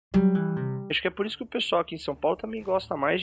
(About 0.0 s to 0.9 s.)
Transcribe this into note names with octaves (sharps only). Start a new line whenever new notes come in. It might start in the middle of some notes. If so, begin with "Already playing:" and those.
F#3 G3
E3
C3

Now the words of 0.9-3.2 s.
Acho que é por isso que o pessoal aqui em São Paulo também gosta mais